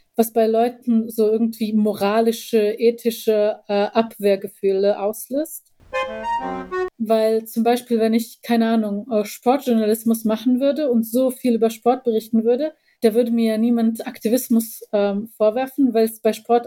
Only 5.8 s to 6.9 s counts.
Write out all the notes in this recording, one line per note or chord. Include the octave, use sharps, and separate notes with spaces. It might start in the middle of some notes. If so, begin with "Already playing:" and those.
C5 D5 G#5 C6
A3
A#5
F#2 C4
F#4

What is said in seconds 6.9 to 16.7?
Weil zum Beispiel, wenn ich, keine Ahnung, äh, Sportjournalismus machen würde und so viel über Sport berichten würde, da würde mir ja niemand Aktivismus ähm, vorwerfen, weil es bei Sport